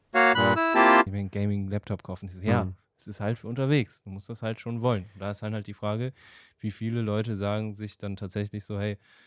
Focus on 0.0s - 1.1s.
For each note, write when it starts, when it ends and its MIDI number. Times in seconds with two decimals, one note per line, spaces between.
0.15 0.32 58
0.15 0.32 66
0.15 0.32 73
0.15 0.32 77
0.35 0.53 43
0.35 0.53 46
0.35 0.53 83
0.35 0.53 90
0.56 0.75 64
0.56 0.75 88
0.75 1.01 58
0.75 1.01 60
0.75 1.01 64
0.75 1.01 65
0.75 1.01 67
0.75 1.01 81